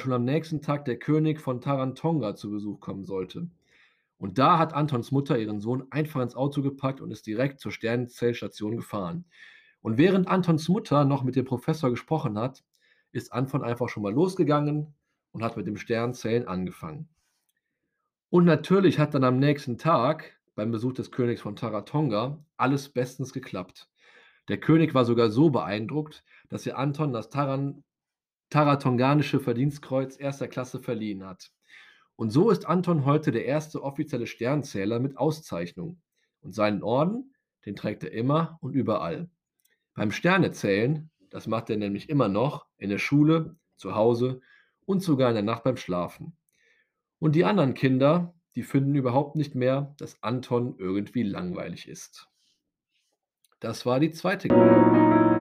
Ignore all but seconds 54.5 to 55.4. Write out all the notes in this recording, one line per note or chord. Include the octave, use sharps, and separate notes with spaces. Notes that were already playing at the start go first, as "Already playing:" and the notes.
Already playing: A#2 F#3 B3 C#4 D#4
E4
D#4
C#4
D#4
E4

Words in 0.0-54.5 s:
schon am nächsten Tag der König von Tarantonga zu Besuch kommen sollte. Und da hat Antons Mutter ihren Sohn einfach ins Auto gepackt und ist direkt zur Sternenzellstation gefahren. Und während Antons Mutter noch mit dem Professor gesprochen hat, ist Anton einfach schon mal losgegangen und hat mit dem Sternzellen angefangen. Und natürlich hat dann am nächsten Tag beim Besuch des Königs von Taratonga alles bestens geklappt. Der König war sogar so beeindruckt, dass er Anton das Taran Taratonganische Verdienstkreuz erster Klasse verliehen hat. Und so ist Anton heute der erste offizielle Sternzähler mit Auszeichnung. Und seinen Orden, den trägt er immer und überall. Beim Sternezählen, das macht er nämlich immer noch, in der Schule, zu Hause und sogar in der Nacht beim Schlafen. Und die anderen Kinder, die finden überhaupt nicht mehr, dass Anton irgendwie langweilig ist. Das war die zweite